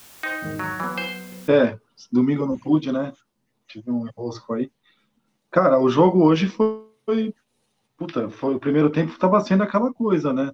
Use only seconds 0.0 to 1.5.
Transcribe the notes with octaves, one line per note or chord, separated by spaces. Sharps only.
D#4 C5 G5
E2 G#2 D#3
F#3
E3 F#3 B3
C5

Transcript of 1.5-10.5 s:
É, domingo eu não pude, né? Tive um enrosco aí. Cara, o jogo hoje foi. Puta, foi o primeiro tempo estava sendo aquela coisa, né?